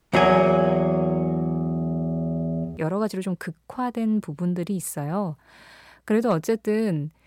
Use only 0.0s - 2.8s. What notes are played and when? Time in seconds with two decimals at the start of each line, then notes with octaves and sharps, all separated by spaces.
0.13 E2 F#3 A#3 G#5